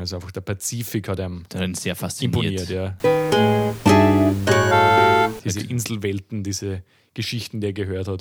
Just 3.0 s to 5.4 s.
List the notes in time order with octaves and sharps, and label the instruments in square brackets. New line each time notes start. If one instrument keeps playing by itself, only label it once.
[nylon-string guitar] D#3 B4
[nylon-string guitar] A2 G#4 [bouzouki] G#3
[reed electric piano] G2 [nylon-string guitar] D4 D#4 F#4 [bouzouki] G#4 E5 A5
[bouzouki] A2 C3 [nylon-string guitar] F#4 G#4 D#5 [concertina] C#5 F#6
[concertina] A4 F5
[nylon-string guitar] F#4 G4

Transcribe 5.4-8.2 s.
Diese Inselwelten, diese Geschichten, die er gehört hat.